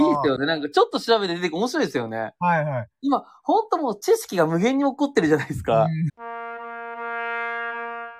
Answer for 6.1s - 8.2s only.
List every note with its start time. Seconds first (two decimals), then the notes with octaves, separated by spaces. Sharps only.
6.19 A#3
6.58 A#3
6.96 A#3
7.73 A#3